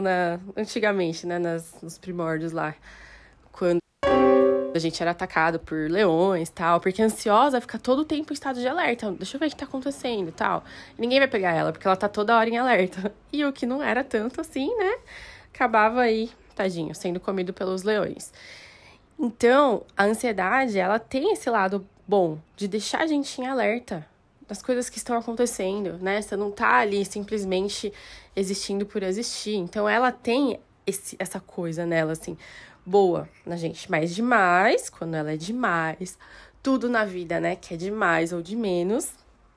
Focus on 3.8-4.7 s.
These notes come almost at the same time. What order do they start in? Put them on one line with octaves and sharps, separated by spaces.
C#5 G4 C4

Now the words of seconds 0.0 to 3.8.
na antigamente, né? Nas, nos primórdios lá quando